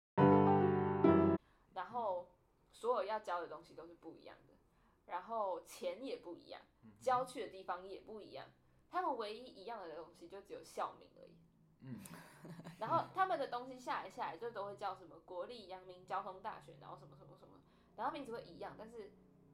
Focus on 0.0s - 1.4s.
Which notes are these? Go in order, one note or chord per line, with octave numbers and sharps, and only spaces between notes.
G2 D3 G3 B4
A4
G4
F#4
F#2 E3 G3 E4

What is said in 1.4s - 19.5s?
然后所有要交的东西都是不一样的，然后钱也不一样，交去的地方也不一样，他们唯一一样的东西就只有校名而已。嗯，然后他们的东西下来下来就都会叫什么国立阳明交通大学，然后什么什么什么，然后名字会一样，但是。